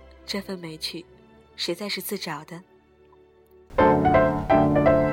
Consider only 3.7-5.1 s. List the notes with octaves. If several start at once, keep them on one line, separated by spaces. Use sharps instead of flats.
F#2 D3 A3 A4 C5
F#5
C5 E5
F#2 D3 A3 E5 G5
D5
C5 E5